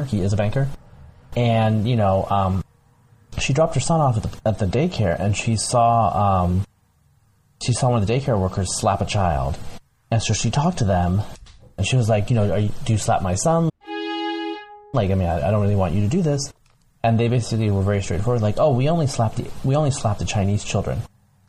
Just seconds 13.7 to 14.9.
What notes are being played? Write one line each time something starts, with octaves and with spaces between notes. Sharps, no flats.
E4 G#4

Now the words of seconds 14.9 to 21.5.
Like, I mean, I, I don't really want you to do this. And they basically were very straightforward, like, oh, we only slap the we only slap the Chinese children.